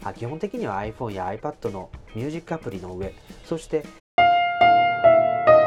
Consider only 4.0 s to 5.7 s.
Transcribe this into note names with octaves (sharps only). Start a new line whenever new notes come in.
F5
F5
E5
D#5